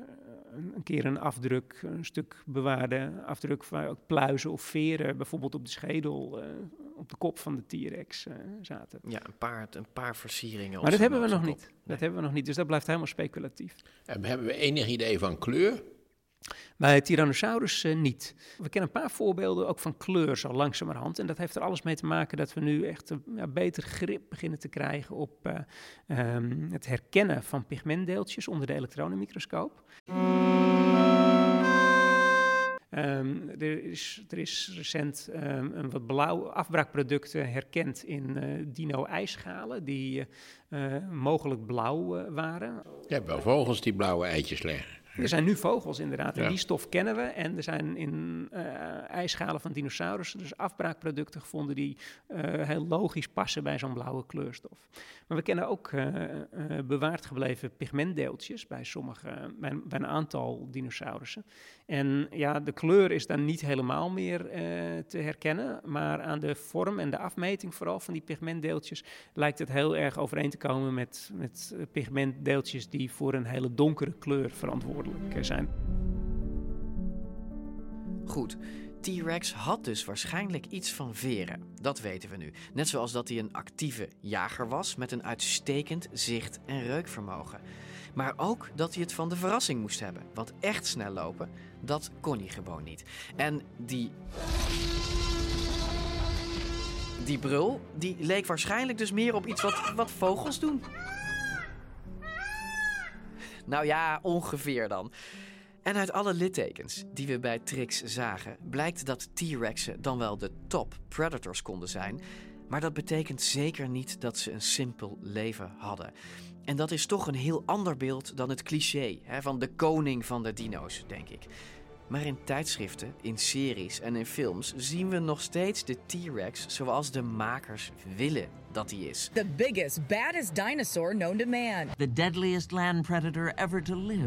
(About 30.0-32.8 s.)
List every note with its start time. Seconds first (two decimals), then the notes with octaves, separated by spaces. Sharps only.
30.12 F#3 B3 C4
30.93 E5
31.62 C5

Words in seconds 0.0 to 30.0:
een, keer een afdruk, een stuk bewaarde afdruk van ook pluizen of veren, bijvoorbeeld op de schedel, op de kop van de T-Rex zaten. Ja, een paar, een paar versieringen. Maar dat hebben we op nog niet. Dat hebben we nog niet, dus dat blijft helemaal speculatief. En hebben we enig idee van kleur? Bij Tyrannosaurus uh, niet. We kennen een paar voorbeelden ook van kleur zo langzamerhand. En dat heeft er alles mee te maken dat we nu echt een beter grip beginnen te krijgen op uh, um, het herkennen van pigmentdeeltjes onder de elektronenmicroscoop.